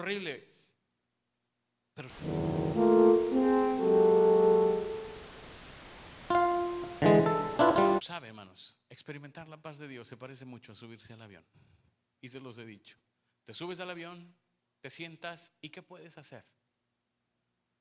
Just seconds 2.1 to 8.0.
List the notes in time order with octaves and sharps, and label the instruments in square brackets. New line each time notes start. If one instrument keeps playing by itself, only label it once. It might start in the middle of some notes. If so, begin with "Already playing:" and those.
[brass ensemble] F#1 B1 E2 G#2 D#3
A3 A#3 F4 A4
C4 G#4
F#3 G#3 A#3 F#4 G4 A4
[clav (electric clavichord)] F4 F5
D3 E3 G#3
A4
D4 E4 F4 B4
G3 F4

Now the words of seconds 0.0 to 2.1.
horrible. Pero